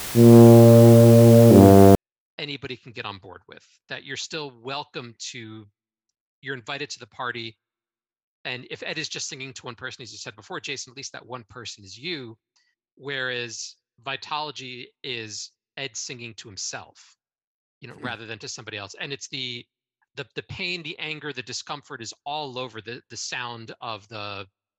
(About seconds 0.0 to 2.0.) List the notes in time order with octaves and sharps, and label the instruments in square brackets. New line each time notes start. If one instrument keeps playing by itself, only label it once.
[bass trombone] A#2
G2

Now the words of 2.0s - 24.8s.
anybody can get on board with that you're still welcome to you're invited to the party and if ed is just singing to one person as you said before jason at least that one person is you. Whereas vitology is ed singing to himself you know Hmm. rather than to somebody else. And it's the the the pain the anger the discomfort is all over the the sound of the